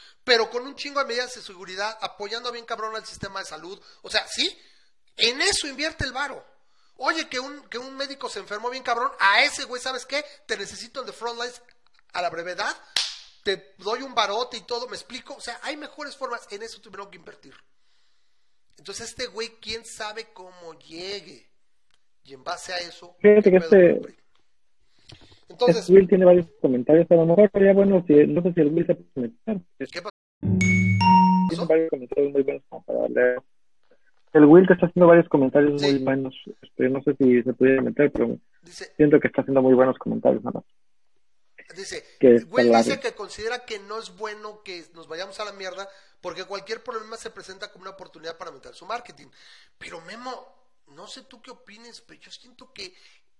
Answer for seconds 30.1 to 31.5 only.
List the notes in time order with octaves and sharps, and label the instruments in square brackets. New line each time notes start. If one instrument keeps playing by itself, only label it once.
[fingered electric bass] G#2 F#3 D4
[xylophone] C#7
[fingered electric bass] F#3 [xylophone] A#5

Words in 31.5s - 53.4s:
Tiene varios comentarios muy buenos para leer. El Will te está haciendo varios comentarios muy buenos. Este, no sé si se pudiera meter, pero siento que está haciendo muy buenos comentarios nada más. Dice, que Will dice que considera que no es bueno que nos vayamos a la mierda porque cualquier problema se presenta como una oportunidad para aumentar su marketing. Pero Memo, no sé tú qué opines, pero yo siento que